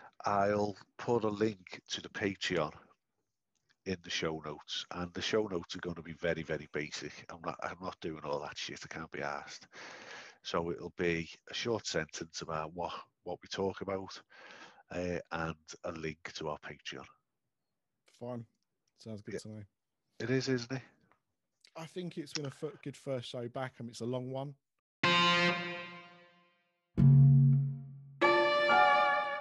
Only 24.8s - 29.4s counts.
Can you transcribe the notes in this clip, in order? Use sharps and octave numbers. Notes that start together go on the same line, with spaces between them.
F4 C5
C#3 A#3
F4 D5 A5
F#5 G#5 F6